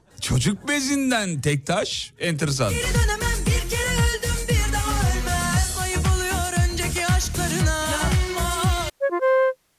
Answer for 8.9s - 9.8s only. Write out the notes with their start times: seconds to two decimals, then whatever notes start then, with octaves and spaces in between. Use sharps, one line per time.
9.01 C#5
9.11 F4
9.21 C5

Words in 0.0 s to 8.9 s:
çocuk bezinden tek taş enteresan. Geri dönemem bir kere öldüm bir daha ölmem Ayıp oluyor önceki aşklarına